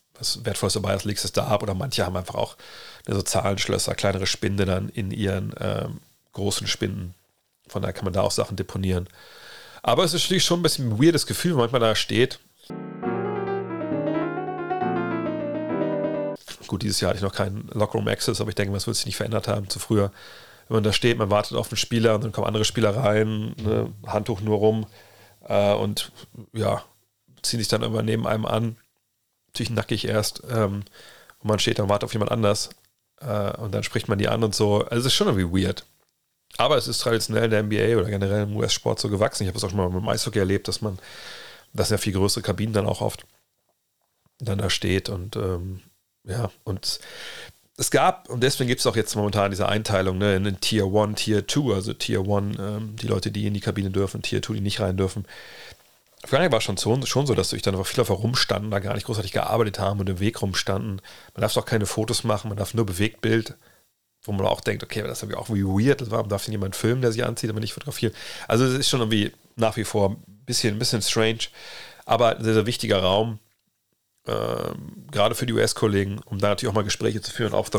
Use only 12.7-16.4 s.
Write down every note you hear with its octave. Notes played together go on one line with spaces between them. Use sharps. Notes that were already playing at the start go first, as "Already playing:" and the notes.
Already playing: D#3 F#3 A3 C4
A#2 F#3 A#3 F#4
G4
G#4
G4
G4
E4
D#4
D#3 G#3 C#4 D4
D#4
E4
F4
F#4
F#4
F4
F#4
A#2 F3 A3 C4 F#4
F4
E4
D#4
D4
D#4
D#3 G3 B3 E4
D#4
D4
D#4
D4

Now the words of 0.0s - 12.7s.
was Wertvolles dabei ist, legst du es da ab. Oder manche haben einfach auch so Zahlenschlösser, kleinere Spinde dann in ihren ähm, großen Spinden. Von daher kann man da auch Sachen deponieren. Aber es ist natürlich schon ein bisschen ein weirdes Gefühl, wenn man da steht.